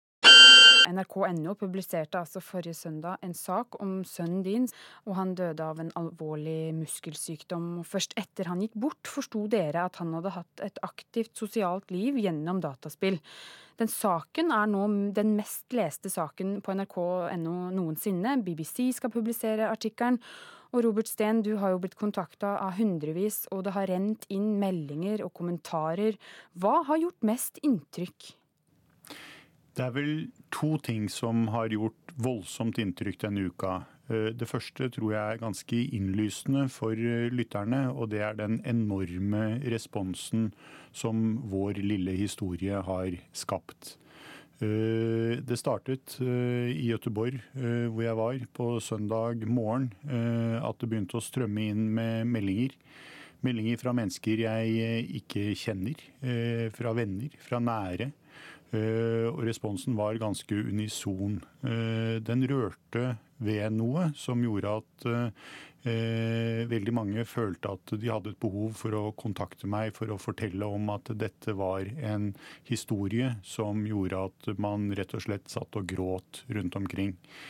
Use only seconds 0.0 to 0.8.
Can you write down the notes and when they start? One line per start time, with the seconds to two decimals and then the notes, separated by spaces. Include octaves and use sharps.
0.24 F6 G6